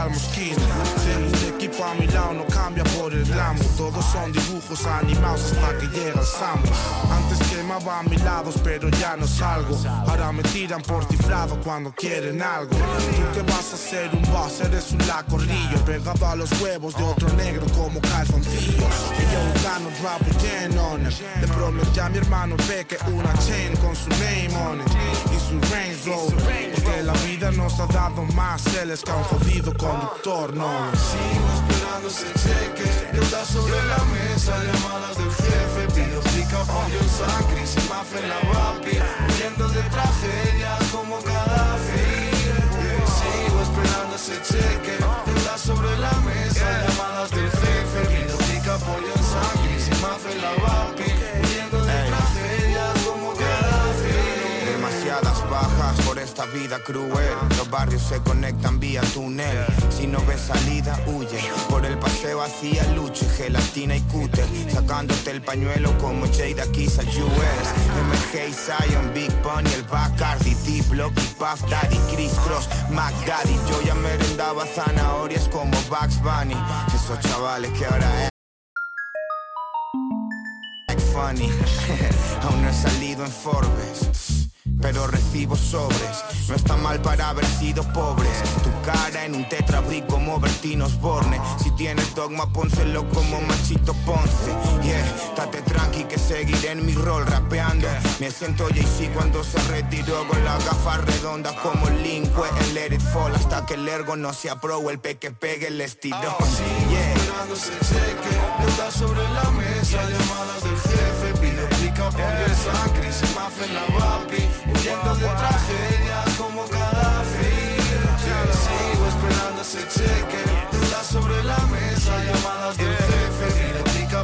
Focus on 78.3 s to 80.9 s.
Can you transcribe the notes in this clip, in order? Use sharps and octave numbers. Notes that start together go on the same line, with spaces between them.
F6
G#6
D#5
D#6
B5
A#5
C4
A3
A6
A6
F#7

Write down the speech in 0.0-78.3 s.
al mosquino. El equipo a mi lado no cambia por el glamour. Todos son dibujos animados hasta que llega el sambo. Antes quemaba a mis lados, pero ya no salgo. Ahora me tiran por cifrado cuando quieren algo. Tú que vas a ser un boss, eres un lacorrillo. Pegado a los huevos de otro negro como calzoncillos. Y yo gano drop again on it. Le prometí a mi hermano Peque una chain con su name on it. Y su Range Rover. Porque la vida nos ha dado más celes que un jodido conductor, no. Sigo esperando ese cheque. Deuda sobre la mesa, llamadas del jefe. Pido pica, pollo, sangre, y mafe en la vapi. Huyendo de tragedias como cada ese cheque, deuda sobre la mesa, llamadas del jefe, pido pica, pollo en sangre, y se mafe la vapi, esta vida cruel. Los barrios se conectan vía túnel. Si no ves salida, huye. Por el paseo hacia luche, gelatina y cúter. Sacándote el pañuelo como Jada Kiss al US. MG y Zion, Big Bunny, el Bacardi, D-Block y Puff Daddy, Chris Cross, Mac Daddy. Yo ya merendaba zanahorias como Bugs Bunny. Esos chavales que ahora